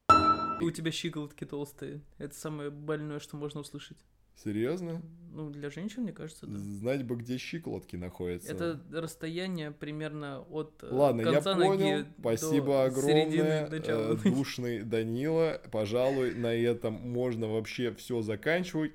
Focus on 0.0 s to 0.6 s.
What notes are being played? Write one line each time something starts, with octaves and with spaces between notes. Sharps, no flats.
E6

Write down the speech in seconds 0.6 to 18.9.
у тебя щиколотки толстые. Это самое больное, что можно услышать. Серьезно? Ну, для женщин, мне кажется, да. Знать бы, где щиколотки находятся. Это расстояние примерно от э, Ладно, я конца понял. ноги Спасибо до середины огромное. э, ноги. Душный Данила. Пожалуй, на этом можно вообще все заканчивать.